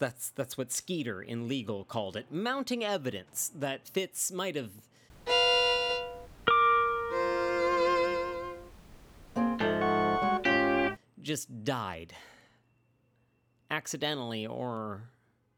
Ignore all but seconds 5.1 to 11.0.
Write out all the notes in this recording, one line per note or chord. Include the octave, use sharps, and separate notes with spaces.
B4 F5
A#4 D6
F4 C5
A#3 C4 G#4
G#2 F3 A4 E5
F#5 C#6
G3 G#3 F#4
D2 G#2 C#4 F4 G4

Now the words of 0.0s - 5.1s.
That's that's what Skeeter in legal called it. Mounting evidence that Fitz might have